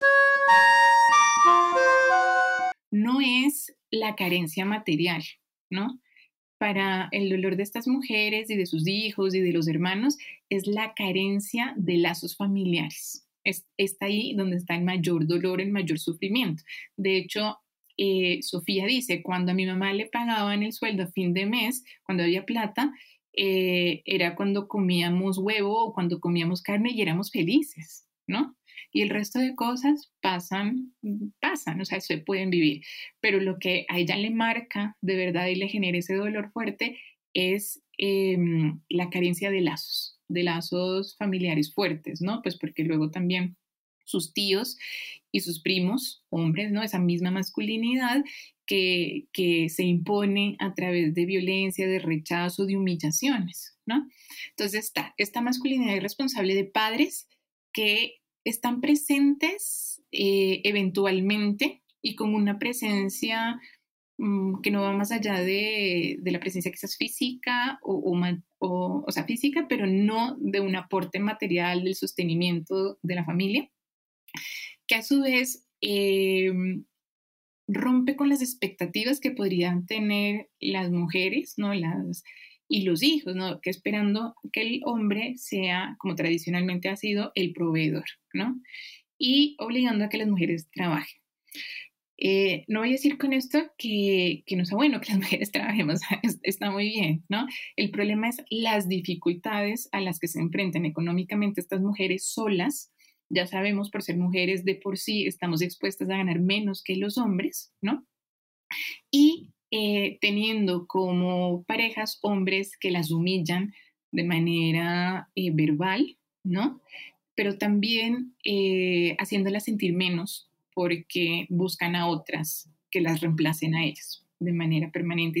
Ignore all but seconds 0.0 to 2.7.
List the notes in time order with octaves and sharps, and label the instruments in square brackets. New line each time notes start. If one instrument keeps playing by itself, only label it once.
[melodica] C#5
A#5
D6
F4
C5
F#5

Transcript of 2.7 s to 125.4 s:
no es la carencia material, ¿no? Para el dolor de estas mujeres y de sus hijos y de los hermanos es la carencia de lazos familiares está ahí donde está el mayor dolor, el mayor sufrimiento. De hecho, eh, Sofía dice, cuando a mi mamá le pagaban el sueldo a fin de mes, cuando había plata, eh, era cuando comíamos huevo o cuando comíamos carne y éramos felices, ¿no? Y el resto de cosas pasan, pasan, o sea, se pueden vivir. Pero lo que a ella le marca de verdad y le genera ese dolor fuerte es em, la carencia de lazos de lazos familiares fuertes, ¿no? Pues porque luego también sus tíos y sus primos, hombres, ¿no? Esa misma masculinidad que, que, se impone a través de violencia, de rechazo, de humillaciones, ¿no? Entonces está esta masculinidad irresponsable de padres que están presentes eh, eventualmente y con una presencia que no va más allá de, de la presencia quizás física o, o, o, sea, física, pero no de un aporte material del sostenimiento de la familia, que a su vez em, rompe con las expectativas que podrían tener las mujeres, ¿no? Las, y los hijos, ¿no? Que esperando que el hombre sea, como tradicionalmente ha sido, el proveedor, ¿no? Y obligando a que las mujeres trabajen. Eh, no voy a decir con esto que, no sea bueno que las mujeres trabajemos, está muy bien, ¿no? El problema es las dificultades a las que se enfrentan económicamente estas mujeres solas. Ya sabemos, por ser mujeres de por sí, estamos expuestas a ganar menos que los hombres, ¿no? Y eh, teniendo como parejas hombres que las humillan de manera eh, verbal, ¿no? Pero también haciéndolas sentir menos porque buscan a otras que las reemplacen a ellas de manera permanente